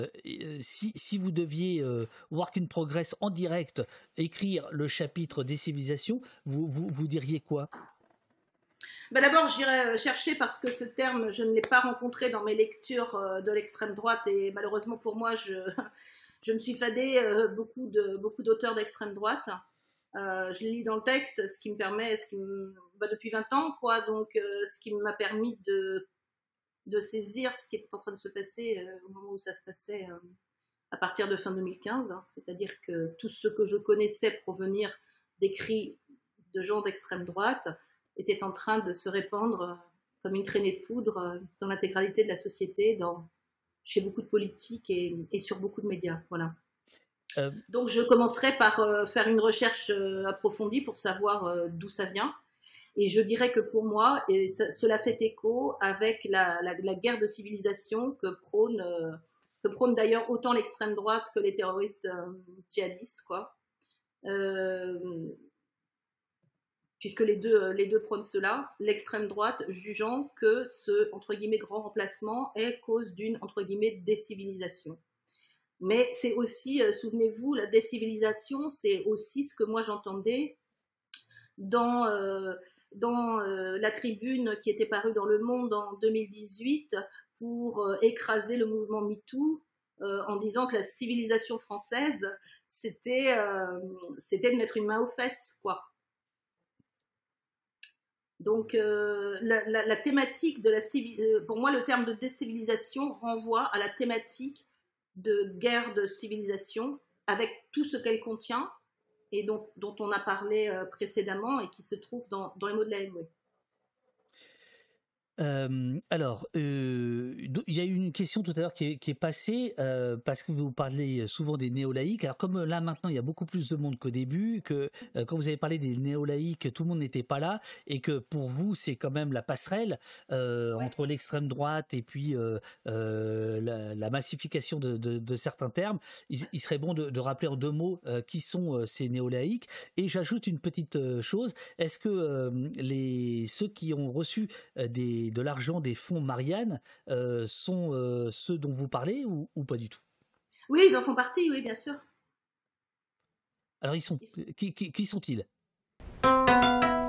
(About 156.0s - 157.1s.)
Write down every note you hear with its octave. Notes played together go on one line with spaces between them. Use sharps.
C4
B3
F5
E4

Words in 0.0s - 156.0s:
si, si, vous deviez work in progress en direct écrire le chapitre des civilisations, vous, vous diriez quoi? Bah D'abord, j'irai chercher parce que ce terme, je ne l'ai pas rencontré dans mes lectures euh, de l'extrême droite et malheureusement pour moi, je, je me suis fadé euh, beaucoup de beaucoup d'auteurs d'extrême droite. Euh, je les lis dans le texte, ce qui me permet, ce qui bah, depuis 20 ans, quoi, donc euh, ce qui m'a permis de de saisir ce qui était en train de se passer au moment où ça se passait à partir de fin 2015. Hein. C'est-à-dire que tout ce que je connaissais provenir d'écrits de gens d'extrême droite était en train de se répandre euh, comme une traînée de poudre euh, dans l'intégralité de la société, dans, chez beaucoup de politiques et, et sur beaucoup de médias. Voilà. Euh... Donc je commencerai par euh, faire une recherche approfondie pour savoir d'où ça vient. Et je dirais que pour moi, et ça, cela fait écho avec la, la, la, guerre de civilisation que prône, que prône d'ailleurs autant l'extrême droite que les terroristes djihadistes, quoi. Euh, puisque les deux, euh, les deux prônent cela, l'extrême droite jugeant que ce, entre guillemets, grand remplacement est cause d'une, entre guillemets, décivilisation. Mais c'est aussi, euh, souvenez-vous, la décivilisation, c'est aussi ce que moi j'entendais dans, euh, la tribune qui était parue dans Le Monde en 2018 pour écraser le mouvement MeToo en disant que la civilisation française, c'était c'était de mettre une main aux fesses, quoi. Donc euh, la, thématique de la euh, pour moi le terme de décivilisation renvoie à la thématique de guerre de civilisation avec tout ce qu'elle contient et dont, on a parlé euh, précédemment et qui se trouve dans, dans les mots de la LOE. Euh, alors, euh, il y a eu une question tout à l'heure qui est, qui est passée euh, parce que vous parlez souvent des néo-laïcs. Alors comme là maintenant il y a beaucoup plus de monde qu'au début, que euh, quand vous avez parlé des néo-laïcs, tout le monde n'était pas là et que pour vous c'est quand même la passerelle euh, ouais. entre l'extrême droite et puis euh, la, la, massification de, de, de, certains termes. Il, il serait bon de, de, rappeler en deux mots qui sont ces néo-laïcs. Et j'ajoute une petite chose est-ce que les ceux qui ont reçu des de l'argent des fonds Marianne euh, sont euh, ceux dont vous parlez ou, ou, pas du tout? Oui, ils en font partie, oui, bien sûr. Alors, ils sont, qui, qui, qui sont-ils?